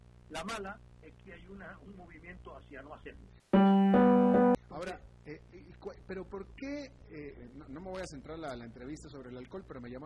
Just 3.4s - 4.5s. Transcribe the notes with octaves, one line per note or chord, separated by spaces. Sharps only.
G3
B3
B3